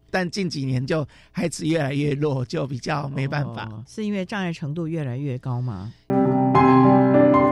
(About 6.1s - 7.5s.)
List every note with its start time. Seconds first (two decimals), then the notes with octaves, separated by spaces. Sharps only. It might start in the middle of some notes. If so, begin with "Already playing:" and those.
Already playing: C3 G3
6.25 C3
6.54 C3 G#5 C6
6.84 G3
7.14 D4
7.34 C6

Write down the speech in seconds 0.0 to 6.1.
但近几年就孩子越来越弱，就比较没办法。哦是因为障碍程度越来越高吗？